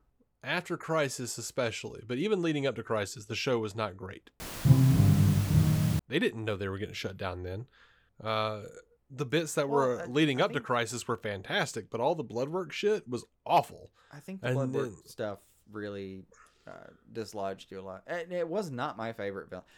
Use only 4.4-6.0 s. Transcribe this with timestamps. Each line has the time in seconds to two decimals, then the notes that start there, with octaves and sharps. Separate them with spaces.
4.65 C3 E3 A#3 C4
4.91 G#1 G2 D3
5.50 D1 F#2 D#3